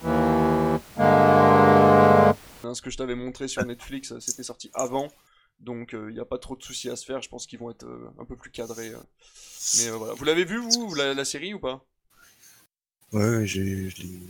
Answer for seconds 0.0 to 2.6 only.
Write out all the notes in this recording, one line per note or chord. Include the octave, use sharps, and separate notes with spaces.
D#2 E3
G2 D3 G#3 A#3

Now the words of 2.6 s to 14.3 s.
hein, ce que je t'avais montré sur Netflix, euh, c'était sorti avant, donc il n'y a pas trop de soucis à se faire, je pense qu'ils vont être un peu plus cadrés. Mais voilà, vous l'avez vu, vous, la, la série, ou pas? Ouais, je l'ai